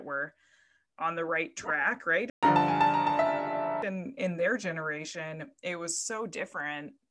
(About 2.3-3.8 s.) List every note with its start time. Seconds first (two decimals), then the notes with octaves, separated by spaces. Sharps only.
2.43 G2 D3 F3 A#5
2.56 A5
2.68 G#5
2.81 A5
2.94 A#5
3.07 A5
3.19 E5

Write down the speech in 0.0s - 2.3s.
we're on the right track, right?